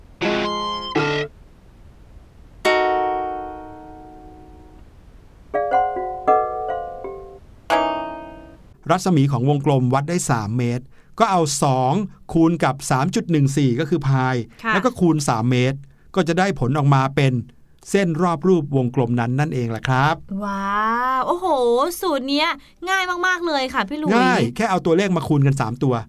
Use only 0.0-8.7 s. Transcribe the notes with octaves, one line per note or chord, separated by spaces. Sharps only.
C3 F3 F#3 G#3
C6
D3 A4 D#5 E5 F6
D#4 F#4 A4 A#4
G#4 D5 F5
C5 F#5 C6
F#4
A4 B4 D#5 F#5 D6
C5 F5 C6
G4
E3 A#3 C#4 D#4